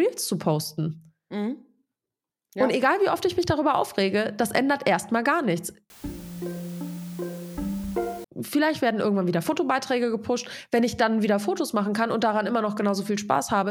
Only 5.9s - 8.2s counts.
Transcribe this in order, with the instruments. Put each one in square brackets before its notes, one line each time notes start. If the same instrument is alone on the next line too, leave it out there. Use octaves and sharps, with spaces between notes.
[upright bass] F3 [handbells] D4
[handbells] F4 C5
D4
F4 C5
[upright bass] G3 [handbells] D4
[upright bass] G3
[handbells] F4 A#4 F5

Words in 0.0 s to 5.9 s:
Reels zu posten. Mhm. Ja. Und egal wie oft ich mich darüber aufrege, das ändert erstmal gar nichts.